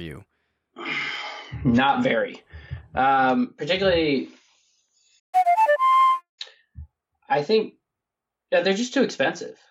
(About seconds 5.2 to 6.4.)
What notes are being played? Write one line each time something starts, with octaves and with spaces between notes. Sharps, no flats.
F#5
F5
A5
D5
C6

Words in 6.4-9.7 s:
I think yeah, they're just too expensive.